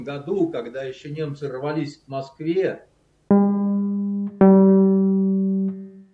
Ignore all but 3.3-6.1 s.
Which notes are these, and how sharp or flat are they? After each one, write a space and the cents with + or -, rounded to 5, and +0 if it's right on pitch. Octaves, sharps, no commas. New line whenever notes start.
G3 +40
G3 -30